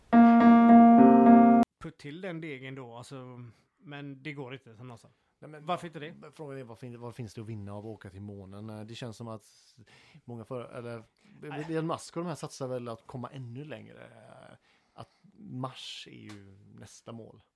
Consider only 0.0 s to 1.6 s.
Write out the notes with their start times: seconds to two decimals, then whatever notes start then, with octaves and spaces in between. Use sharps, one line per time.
0.13 A#3
0.40 A#3
0.69 A#3
0.98 C3
1.26 A#3